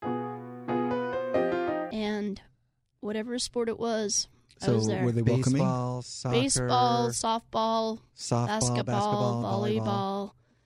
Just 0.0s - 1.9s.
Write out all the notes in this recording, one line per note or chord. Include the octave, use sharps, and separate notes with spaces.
B2 B3 F4 G#4
B2 B3 F4 G#4
B4
C5
F3 C4 G4 D#5
F4
D#4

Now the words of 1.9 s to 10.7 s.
And whatever sport it was, I So was there. were they welcoming? Baseball, soccer, Baseball, softball, softball, basketball, basketball, volleyball.